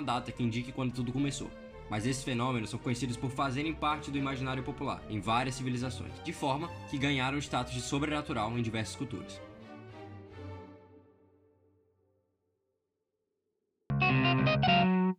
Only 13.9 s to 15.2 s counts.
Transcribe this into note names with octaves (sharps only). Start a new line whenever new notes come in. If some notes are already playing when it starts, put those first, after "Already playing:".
Already playing: C#2
F#4
C3
F4
C#2
D#5
F#5
F#3 F5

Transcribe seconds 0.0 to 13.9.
data que indique quando tudo começou, mas esses fenômenos são conhecidos por fazerem parte do imaginário popular em várias civilizações, de forma que ganharam status de sobrenatural em diversas culturas.